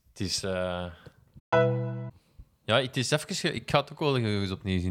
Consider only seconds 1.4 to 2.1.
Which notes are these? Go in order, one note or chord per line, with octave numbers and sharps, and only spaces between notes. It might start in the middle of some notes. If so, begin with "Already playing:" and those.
B2 G3 E4 B4 E5